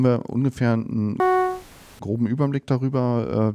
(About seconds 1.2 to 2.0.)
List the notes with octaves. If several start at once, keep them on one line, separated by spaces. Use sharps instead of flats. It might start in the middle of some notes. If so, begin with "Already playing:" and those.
Already playing: F#4